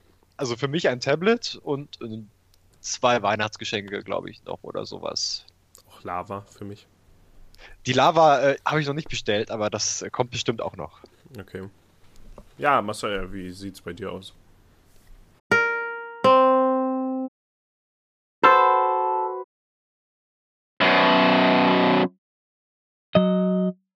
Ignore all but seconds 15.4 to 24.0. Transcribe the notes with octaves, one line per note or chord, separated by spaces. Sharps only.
A#4
C4
F#4 A4 B4 C5
F#2 B2
F#3 D#5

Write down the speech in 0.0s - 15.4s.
also für mich ein Tablet und zwei Weihnachtsgeschenke, glaube ich, noch oder sowas. Auch Lava für mich. Die Lava äh, habe ich noch nicht bestellt, aber das äh, kommt bestimmt auch noch. Okay. Ja, Marcel, wie sieht's bei dir aus?